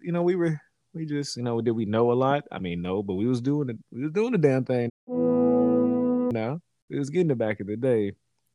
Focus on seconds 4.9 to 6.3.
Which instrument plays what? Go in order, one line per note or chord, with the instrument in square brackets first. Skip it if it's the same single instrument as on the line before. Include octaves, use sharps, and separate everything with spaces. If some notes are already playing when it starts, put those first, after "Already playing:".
[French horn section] A2 E3 B3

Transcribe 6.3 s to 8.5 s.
Now we was getting it back in the day.